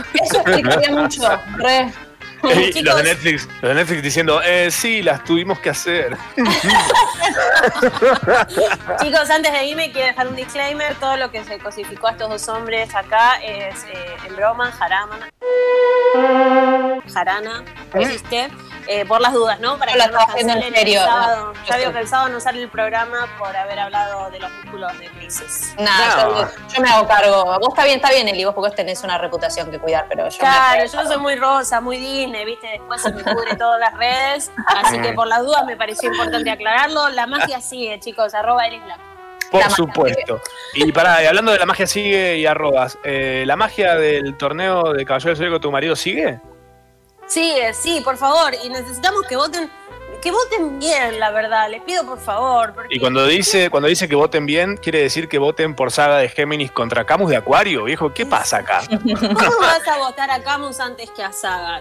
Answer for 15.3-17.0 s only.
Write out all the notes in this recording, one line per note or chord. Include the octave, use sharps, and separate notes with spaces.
B4
C4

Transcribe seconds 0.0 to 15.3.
Eso explicaría mucho. Re. Y los de. Netflix, los de Netflix diciendo, eh, sí, las tuvimos que hacer. Chicos, antes de irme quiero dejar un disclaimer. Todo lo que se cosificó a estos dos hombres acá es eh, en broma, jarama,